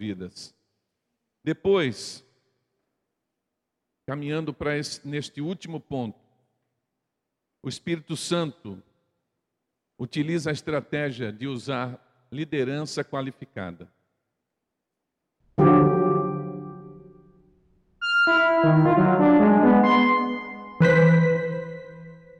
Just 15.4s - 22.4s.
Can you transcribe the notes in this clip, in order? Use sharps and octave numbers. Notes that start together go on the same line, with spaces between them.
D3 F3 F#3 G4
F6
E4
D#3
F4
F#3
D4
G#3
B3
C6
E3 B4 C5 B6